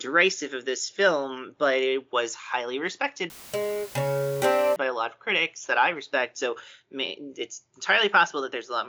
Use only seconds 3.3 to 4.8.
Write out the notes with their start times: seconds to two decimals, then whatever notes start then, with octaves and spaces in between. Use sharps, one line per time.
3.54 G#3
3.95 C#3 C#5
4.42 C4 D4 G4